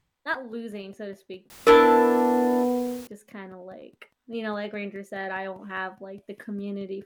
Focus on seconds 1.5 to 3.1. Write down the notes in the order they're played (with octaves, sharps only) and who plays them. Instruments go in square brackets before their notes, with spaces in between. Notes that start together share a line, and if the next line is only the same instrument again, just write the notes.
[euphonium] B3 [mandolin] D4 E4 A5 [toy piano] A#4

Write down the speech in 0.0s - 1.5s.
not losing, so to speak.